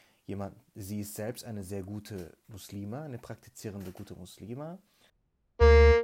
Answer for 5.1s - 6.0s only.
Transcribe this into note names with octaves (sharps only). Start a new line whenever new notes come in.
D2 A#3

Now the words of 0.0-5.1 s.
jemand, sie ist selbst eine sehr gute Muslima, eine praktizierende gute Muslima,